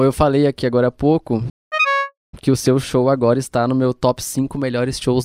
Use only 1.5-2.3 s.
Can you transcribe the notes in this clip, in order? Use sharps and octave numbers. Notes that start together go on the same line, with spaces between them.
D#5
D#6
C#5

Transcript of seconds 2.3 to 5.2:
que o seu show agora está no meu top 5 melhores shows